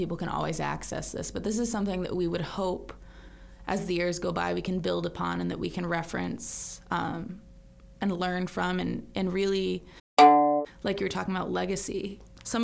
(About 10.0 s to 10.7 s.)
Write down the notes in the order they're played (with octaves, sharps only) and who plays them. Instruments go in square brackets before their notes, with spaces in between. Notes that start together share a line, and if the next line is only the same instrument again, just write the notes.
[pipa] D3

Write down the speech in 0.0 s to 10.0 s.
people can always access this. But this is something that we would hope as the years go by we can build upon and that we can reference um, and learn from and, and really,